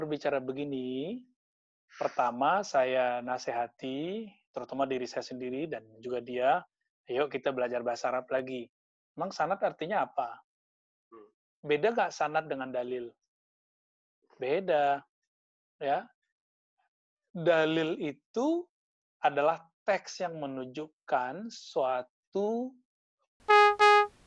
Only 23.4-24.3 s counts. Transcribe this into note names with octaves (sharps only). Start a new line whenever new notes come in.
G#4
G#4